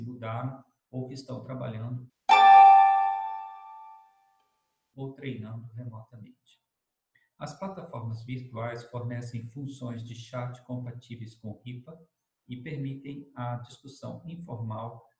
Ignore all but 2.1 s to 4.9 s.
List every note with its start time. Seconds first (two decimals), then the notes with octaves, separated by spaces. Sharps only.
2.29 G5 A5 D6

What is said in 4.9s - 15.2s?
ou treinando remotamente. As plataformas virtuais fornecem funções de chat compatíveis com RIPA e permitem a discussão informal